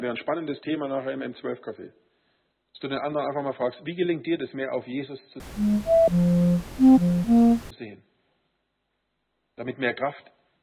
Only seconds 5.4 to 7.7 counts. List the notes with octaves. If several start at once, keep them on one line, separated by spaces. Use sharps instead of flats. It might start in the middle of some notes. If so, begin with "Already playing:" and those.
G#3
E5
F3
C4
F3
A#3